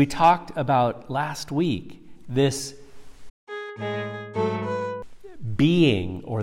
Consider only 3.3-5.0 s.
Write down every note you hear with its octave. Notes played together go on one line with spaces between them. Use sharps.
G#4
A2 G#3 G#4
G#2 F#3 A3 A4
B4